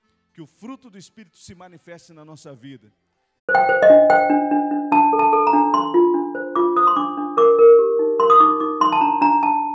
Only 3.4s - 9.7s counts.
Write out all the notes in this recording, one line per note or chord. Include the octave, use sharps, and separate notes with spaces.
C5
G5
C5
D#5
D4
C5 G5
D4
D4
D4
D4 A5
A4
A5
A4
A#5
D4
D4 C6
F4
D4
C5
F4 D6
C5 D#6
C6
D4 D6
D4
A#4 D6
A#4
G4
D#4
A#4 C6
D#6
D#4 D6
D#4 D6
D#4 C6
A5
D4 A#5
D4 A#5
D4 A5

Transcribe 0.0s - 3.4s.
que o fruto do Espírito se manifeste na nossa vida